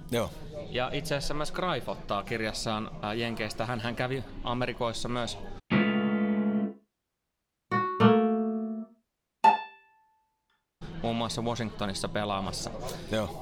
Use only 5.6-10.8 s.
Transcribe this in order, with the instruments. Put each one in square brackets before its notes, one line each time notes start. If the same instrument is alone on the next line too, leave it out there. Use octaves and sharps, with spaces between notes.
[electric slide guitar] G#3 A3 C#4 F4 B4
[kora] F#4
A3 A#3
[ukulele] A5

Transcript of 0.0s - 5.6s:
Joo. Ja itse asiassa myös Greif ottaa kirjassaan Jenkeistä. Hän, hän kävi Amerikoissa myös